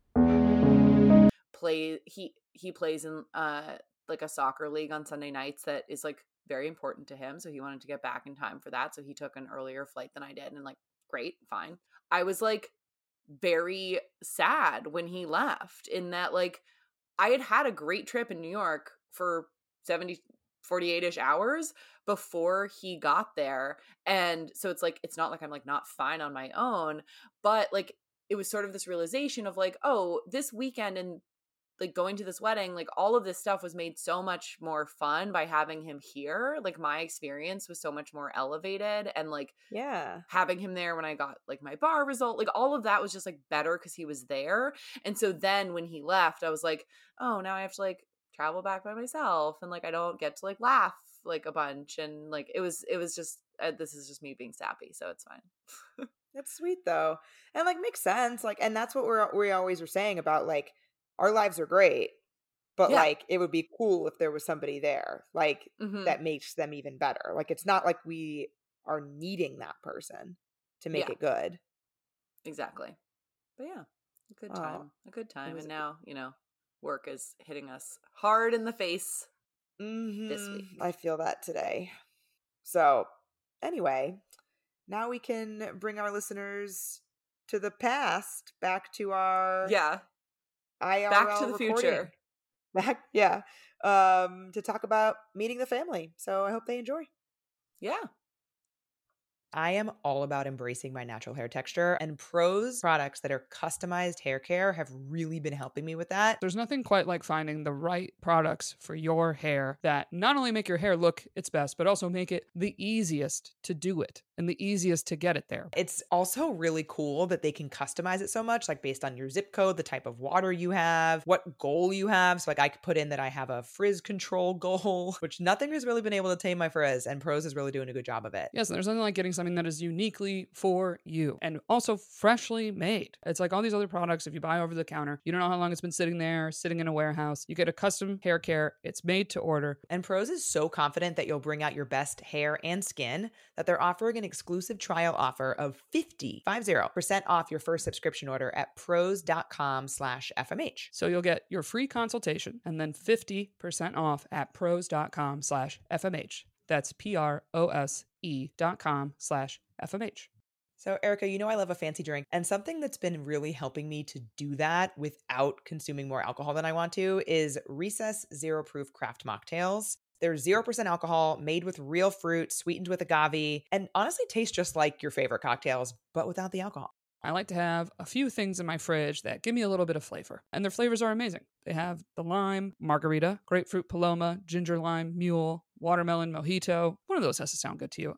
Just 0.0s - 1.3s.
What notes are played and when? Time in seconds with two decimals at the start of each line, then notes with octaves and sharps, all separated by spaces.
0.15 E2 G#3
0.63 C#3
1.10 D#4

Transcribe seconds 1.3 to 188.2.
play he he plays in uh like a soccer league on sunday nights that is like very important to him so he wanted to get back in time for that so he took an earlier flight than i did and like great fine. I was like very sad when he left in that like i had had a great trip in new york for 70 48ish hours before he got there and so it's like it's not like i'm like not fine on my own but like it was sort of this realization of like oh this weekend and like going to this wedding like all of this stuff was made so much more fun by having him here like my experience was so much more elevated and like Yeah. having him there when I got like my bar result, like all of that was just like better because he was there. And so then when he left, I was like, oh, now I have to like travel back by myself and like I don't get to like laugh like a bunch. And like it was, it was just, uh, this is just me being sappy. So it's fine. That's sweet though. And like makes sense. Like and that's what we're we always were saying about like our lives are great, but Yeah. like it would be cool if there was somebody there. Like Mhm. that makes them even better. Like it's not like we are needing that person to make Yeah. it good. exactly. But yeah, a good Oh, time. a good time. And now, you know, work is hitting us hard in the face. Mhm. week. I feel that today. So, anyway, now we can bring our listeners to the past, back to our Yeah. IRL Back to the recording. future. Back, yeah, um, to talk about meeting the family. So I hope they enjoy. Yeah. I am all about embracing my natural hair texture, and Prose products that are customized hair care have really been helping me with that. There's nothing quite like finding the right products for your hair that not only make your hair look its best, but also make it the easiest to do it and the easiest to get it there. It's also really cool that they can customize it so much, like based on your zip code, the type of water you have, what goal you have. So, like, I could put in that I have a frizz control goal, which nothing has really been able to tame my frizz, and Prose is really doing a good job of it. Yes, and there's nothing like getting something that is uniquely for you and also freshly made. It's like all these other products, if you buy over the counter, you don't know how long it's been sitting there, sitting in a warehouse. You get a custom hair care, it's made to order. And Prose is so confident that you'll bring out your best hair and skin that they're offering an exclusive trial offer of 50, 50% off your first subscription order at prose.com slash FMH. So you'll get your free consultation and then 50% off at prose.com slash FMH. That's P R O S E dot com slash FMH. So, Erica, you know I love a fancy drink, and something that's been really helping me to do that without consuming more alcohol than I want to is Recess Zero Proof Craft Mocktails. They're 0% alcohol, made with real fruit, sweetened with agave, and honestly taste just like your favorite cocktails, but without the alcohol. I like to have a few things in my fridge that give me a little bit of flavor, and their flavors are amazing. They have the lime, margarita, grapefruit paloma, ginger lime, mule, watermelon mojito. One of those has to sound good to you.